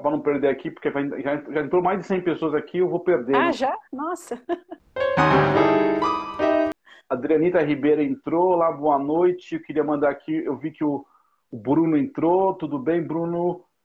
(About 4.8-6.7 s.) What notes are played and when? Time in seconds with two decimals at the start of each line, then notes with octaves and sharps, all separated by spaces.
4.96 C5 C#5
5.17 D#2 D#3 C#4 F#5 C6 D#6
5.31 D2 G#2 G3 C#4
5.54 G3 D#4 E4 G#4 A4
6.02 B5 D6 D#6
6.39 D#4 G4 D#5 E5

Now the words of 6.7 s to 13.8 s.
Adrianita Ribeiro entrou, lá, boa noite. Eu queria mandar aqui, eu vi que o, o Bruno entrou, tudo bem, Bruno?